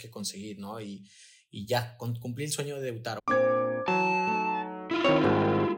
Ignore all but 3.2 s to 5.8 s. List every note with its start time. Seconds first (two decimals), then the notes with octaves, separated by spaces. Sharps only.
3.28 A#2 C4 D4 D6 G#6
3.88 E3 F#3 A5
4.27 A3 D#4
4.91 E4 F4
5.04 D#3 C4 C#5
5.24 G#1 G3 G#3 A#3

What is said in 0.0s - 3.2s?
que conseguir, ¿no? Y, y ya cumplí el sueño de debutar.